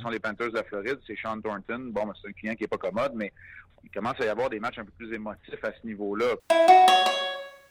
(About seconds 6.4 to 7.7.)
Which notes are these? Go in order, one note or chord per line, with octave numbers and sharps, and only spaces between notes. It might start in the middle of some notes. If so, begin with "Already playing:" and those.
E4
F#4
C#5
C#5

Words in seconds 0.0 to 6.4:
sont les Panthers de la Floride, c'est Sean Thornton. Bon, ben, c'est un client qui est pas commode, mais il commence à y avoir des matchs un peu plus émotifs à ce niveau-là.